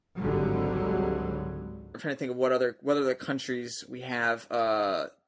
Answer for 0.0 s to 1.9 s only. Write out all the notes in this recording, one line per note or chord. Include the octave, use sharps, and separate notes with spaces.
G#1 C#2 G#2 D3 F#3 G3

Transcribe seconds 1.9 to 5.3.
I'm trying to think of what other what other countries we have. Uh,